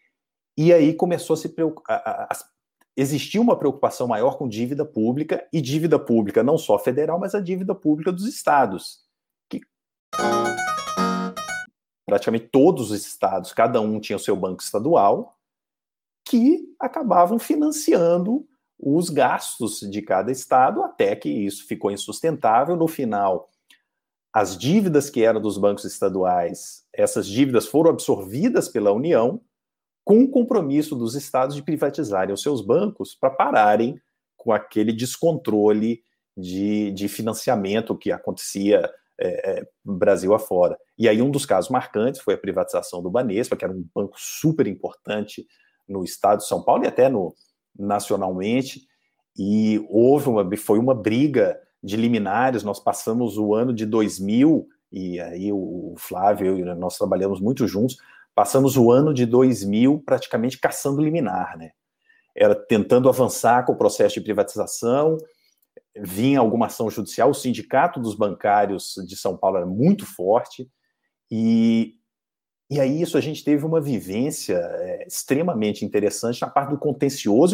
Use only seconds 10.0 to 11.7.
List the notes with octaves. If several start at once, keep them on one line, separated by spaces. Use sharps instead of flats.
D#5
A#1 A#2 G#3 F#5
D#5
F#5
F#5
D#5
C#5
D#5
F#2 F#3 A#3 D#5
D#5
F#5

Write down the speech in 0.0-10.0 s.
E aí começou a se preocupar. Existia uma preocupação maior com dívida pública, e dívida pública não só federal, mas a dívida pública dos estados, que